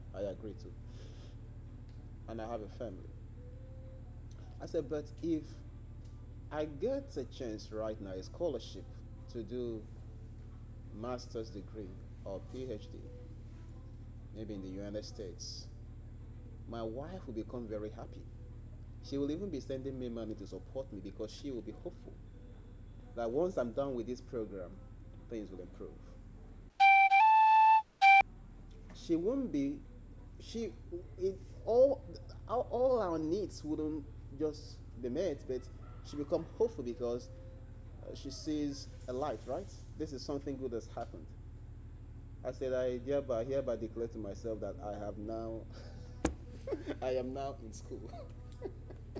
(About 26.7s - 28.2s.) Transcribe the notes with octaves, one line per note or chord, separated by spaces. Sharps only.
G5
G5
A5
G5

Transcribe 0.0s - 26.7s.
I agree too. And I have a family. I said, but if I get a chance right now, a scholarship to do master's degree or PhD, maybe in the United States, my wife will become very happy. She will even be sending me money to support me because she will be hopeful that once I'm done with this program, things will improve.